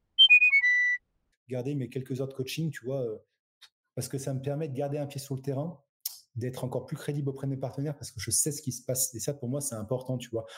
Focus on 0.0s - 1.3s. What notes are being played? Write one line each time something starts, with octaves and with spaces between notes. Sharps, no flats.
G7
D#7
D#7
C#7
B6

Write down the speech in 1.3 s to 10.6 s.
garder mes quelques heures de coaching, tu vois, euh, parce que ça me permet de garder un pied sur le terrain, d'être encore plus crédible auprès de mes partenaires, parce que je sais ce qui se passe. Et ça, pour moi, c'est important, tu vois.